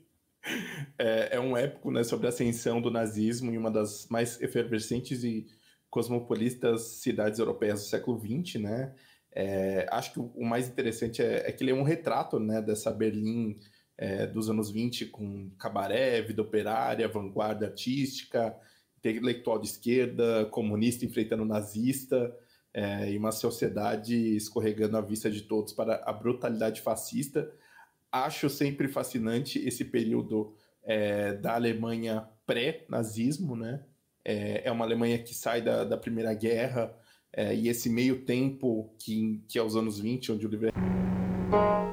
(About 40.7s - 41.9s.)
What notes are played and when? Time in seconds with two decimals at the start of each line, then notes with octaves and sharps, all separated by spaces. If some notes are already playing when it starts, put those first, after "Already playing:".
40.76 A#1 F#2 F#3
41.52 G#3 G#4 A#4 E5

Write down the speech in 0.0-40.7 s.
É, é, um épico né, sobre a ascensão do nazismo em uma das mais efervescentes e cosmopolitas cidades europeias do século XX, né? É, acho que o mais interessante é, é, que ele é um retrato né, dessa Berlim é, dos anos 20 com cabaré, vida operária, vanguarda artística, intelectual de esquerda, comunista enfrentando nazista, é, e uma sociedade escorregando à vista de todos para a brutalidade fascista, acho sempre fascinante esse período é, da Alemanha pré-nazismo, né? É, é, uma Alemanha que sai da, da Primeira Guerra é, e esse meio tempo que, que é os anos 20, onde o livro é